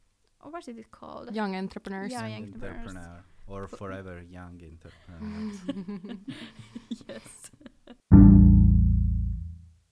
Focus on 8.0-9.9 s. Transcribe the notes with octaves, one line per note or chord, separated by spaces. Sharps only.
A1 E2 G3 D4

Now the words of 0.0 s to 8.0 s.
or what is it called? Young entrepreneurs. Yeah, young young entrepreneurs. entrepreneur or forever young entrepreneurs. yes.